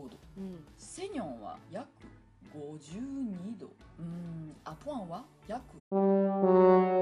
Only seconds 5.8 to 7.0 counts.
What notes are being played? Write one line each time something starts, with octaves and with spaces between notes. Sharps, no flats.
G3
F#3